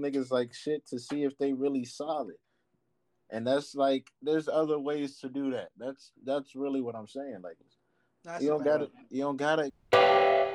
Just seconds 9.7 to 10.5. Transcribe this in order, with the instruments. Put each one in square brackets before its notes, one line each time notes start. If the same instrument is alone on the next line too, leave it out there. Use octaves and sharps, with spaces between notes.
[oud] G4 [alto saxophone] B4 [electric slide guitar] C#5 E5 F5